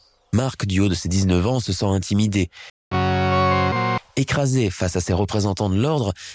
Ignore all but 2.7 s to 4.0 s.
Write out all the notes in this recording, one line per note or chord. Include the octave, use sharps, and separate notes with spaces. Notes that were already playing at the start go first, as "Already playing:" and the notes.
F#2 C#3 F#3
C#5
C5
A#2 F#3 C5